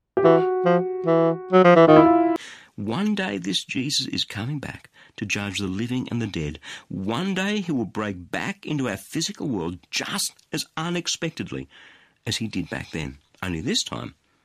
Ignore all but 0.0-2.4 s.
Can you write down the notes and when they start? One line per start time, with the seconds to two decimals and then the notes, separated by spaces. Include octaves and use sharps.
0.17 G4
0.24 E3 F#4
0.65 F3
1.06 E3
1.53 F#3
1.64 F3
1.76 E3
1.87 D#3 F4
1.96 E4
2.05 F4